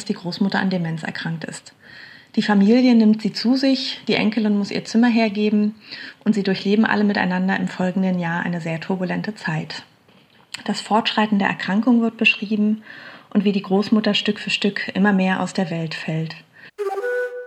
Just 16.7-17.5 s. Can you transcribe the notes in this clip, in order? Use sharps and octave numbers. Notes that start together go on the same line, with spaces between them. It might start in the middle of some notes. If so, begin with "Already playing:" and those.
G#4
G4
G5
G4
B4